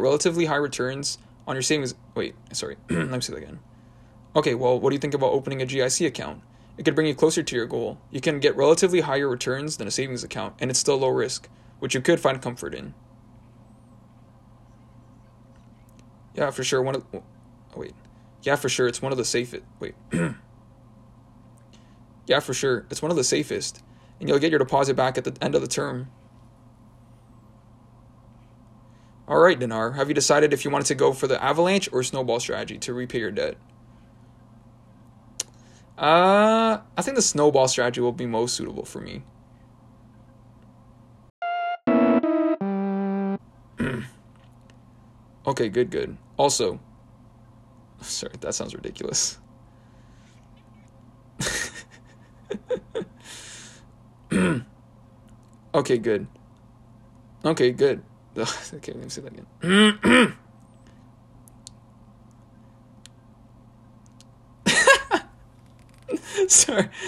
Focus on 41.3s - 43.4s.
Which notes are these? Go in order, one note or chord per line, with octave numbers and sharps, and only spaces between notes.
F5
A#3 B3 C#4 E4 E5
D#4 E4
G3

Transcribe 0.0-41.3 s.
relatively high returns on your savings. Wait, sorry. Let me say that again. Okay, well, what do you think about opening a GIC account? It could bring you closer to your goal. You can get relatively higher returns than a savings account, and it's still low risk, which you could find comfort in. Yeah, for sure. One of oh, wait. Yeah, for sure. It's one of the safest. Wait. yeah, for sure. It's one of the safest, and you'll get your deposit back at the end of the term. All right, Dinar. Have you decided if you wanted to go for the avalanche or snowball strategy to repay your debt? Uh, I think the snowball strategy will be most suitable for me.